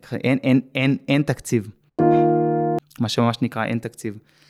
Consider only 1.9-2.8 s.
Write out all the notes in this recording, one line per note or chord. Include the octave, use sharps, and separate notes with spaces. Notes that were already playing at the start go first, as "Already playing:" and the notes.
D#3 A#3 D#4 F4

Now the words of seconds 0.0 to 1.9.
אין, אין, אין, אין תקציב,